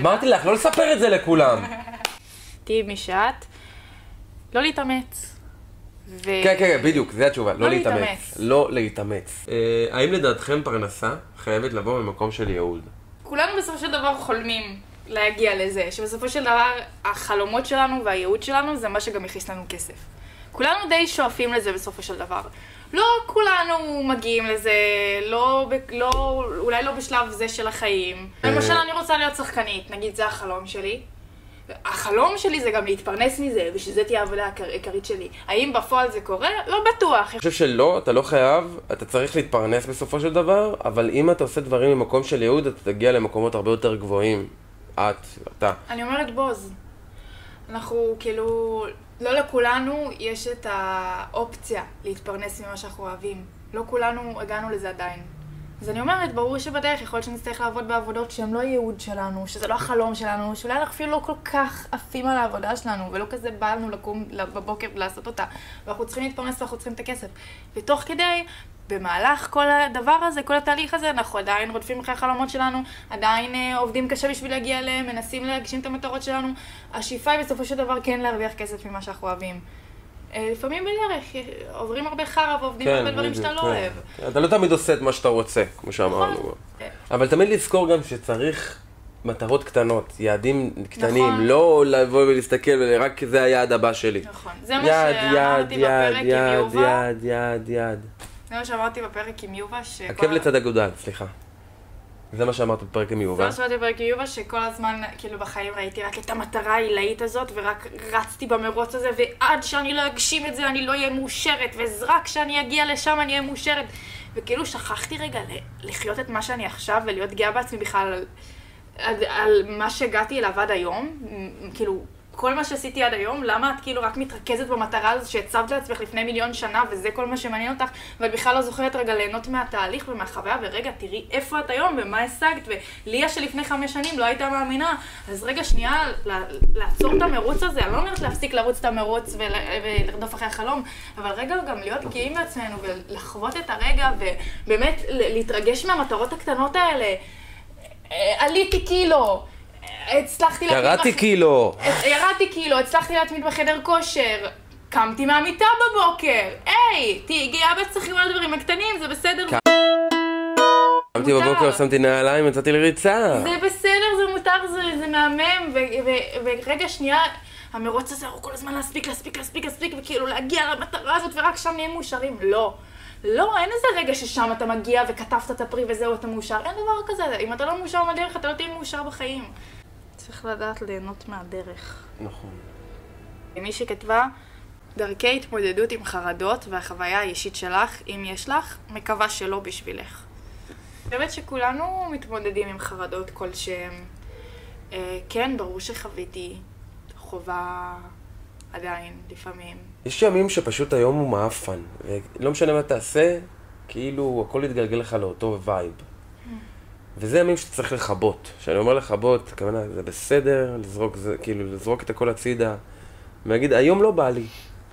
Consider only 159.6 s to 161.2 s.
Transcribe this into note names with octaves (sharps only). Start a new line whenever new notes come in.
E4 E5
E4
B4 D#5